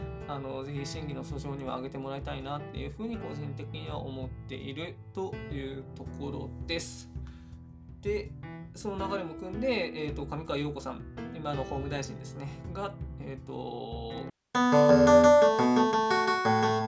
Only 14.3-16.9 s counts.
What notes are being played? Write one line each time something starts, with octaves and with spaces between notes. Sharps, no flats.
B3
D3
E2
D4
D4
A3
B2
A3
A3
F#4
F#4
A2
A3